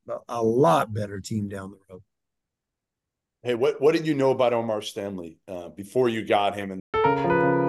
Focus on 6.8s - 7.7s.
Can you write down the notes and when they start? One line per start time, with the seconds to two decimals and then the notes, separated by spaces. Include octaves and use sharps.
6.94 A4
7.04 C#3 A#4
7.24 F3
7.30 B4
7.43 C#3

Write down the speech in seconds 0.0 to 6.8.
a lot better team down the road. Hey, what what did you know about Omar Stanley uh, before you got him in